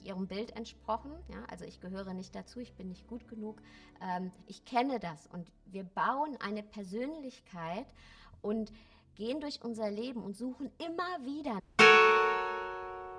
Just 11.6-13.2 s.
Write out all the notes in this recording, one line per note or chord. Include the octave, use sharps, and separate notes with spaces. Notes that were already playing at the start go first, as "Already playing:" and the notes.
F#4 A4 A#4 C#5 F#5 G#5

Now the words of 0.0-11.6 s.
ihrem Bild entsprochen. Ja, also ich gehöre nicht dazu, ich bin nicht gut genug. Ähm, ich kenne das und wir bauen eine Persönlichkeit und gehen durch unser Leben und suchen immer wieder